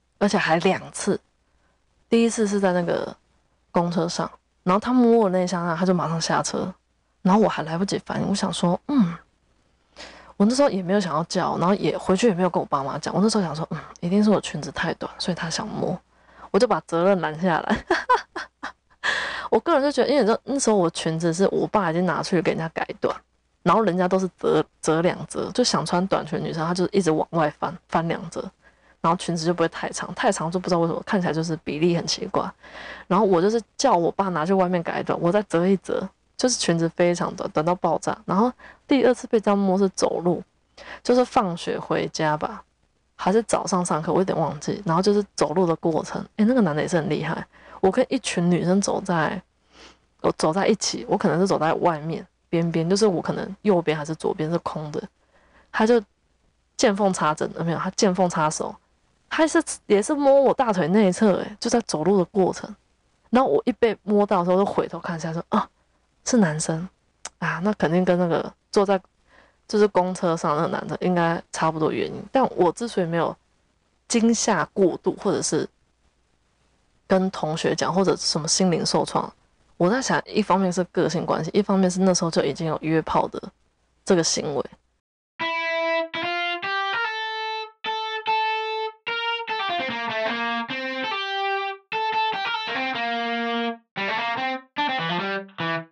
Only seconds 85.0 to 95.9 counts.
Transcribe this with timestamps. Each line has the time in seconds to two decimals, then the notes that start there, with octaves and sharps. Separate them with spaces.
85.41 E4
86.15 E4
86.23 F4
86.64 G4
86.93 A#4
87.04 A4
87.86 A4
88.27 A4
89.08 A#4
89.49 A4
89.59 G4
89.69 F4
89.79 C4
89.90 A#3
90.10 A3
90.27 C4
90.30 A#3
90.71 C4
91.04 A4
91.12 G4
91.93 A4
92.14 A4
92.34 G4
92.45 A#4
92.54 A4
92.68 A#3
92.75 C4
92.95 A#3
93.97 G3
94.08 A3
94.17 A#3
94.37 C4
94.78 D4
94.89 C4
94.99 E3
95.09 F3
95.19 G3
95.60 E3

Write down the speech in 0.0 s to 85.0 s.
而且还两次。第一次是在那个公车上，然后他摸我那一下，他就马上下车，然后我还来不及反应，我想说，嗯，我那时候也没有想要叫，然后也回去也没有跟我爸妈讲。我那时候想说，嗯，一定是我裙子太短，所以他想摸，我就把责任揽下来。我个人就觉得，因为那那时候我裙子是我爸已经拿出去给人家改短，然后人家都是折折两折，就想穿短裙女生，她就一直往外翻翻两折。然后裙子就不会太长，太长就不知道为什么看起来就是比例很奇怪。然后我就是叫我爸拿去外面改短，我再折一折，就是裙子非常短，短到爆炸。然后第二次被这样摸是走路，就是放学回家吧，还是早上上课，我有点忘记。然后就是走路的过程，诶，那个男的也是很厉害。我跟一群女生走在，我走在一起，我可能是走在外面边边，就是我可能右边还是左边是空的，他就见缝插针，有没有？他见缝插手。还是也是摸我大腿内侧，诶，就在走路的过程。然后我一被摸到的时候，就回头看一下，说啊，是男生啊，那肯定跟那个坐在就是公车上那个男的应该差不多原因。但我之所以没有惊吓过度，或者是跟同学讲，或者什么心灵受创，我在想，一方面是个性关系，一方面是那时候就已经有约炮的这个行为。